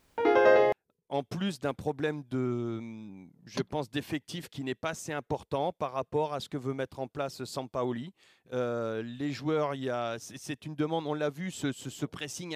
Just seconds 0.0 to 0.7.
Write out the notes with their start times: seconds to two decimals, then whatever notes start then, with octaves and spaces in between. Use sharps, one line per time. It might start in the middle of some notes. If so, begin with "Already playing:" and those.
0.18 A#4
0.25 F4 G#4
0.35 G#4 C5
0.45 C5 D#5
0.55 G#4 C5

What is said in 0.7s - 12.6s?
en plus d'un problème de, je pense, d'effectif qui n'est pas assez important par rapport à ce que veut mettre en place Sampaoli. Euh, les joueurs, il y a, c'est- une demande, on l'a vu, ce, ce- pressing